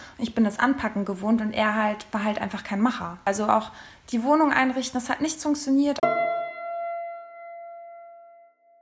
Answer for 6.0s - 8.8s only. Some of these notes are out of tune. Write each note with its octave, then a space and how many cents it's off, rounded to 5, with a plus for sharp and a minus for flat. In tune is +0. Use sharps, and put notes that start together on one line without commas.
F5 -40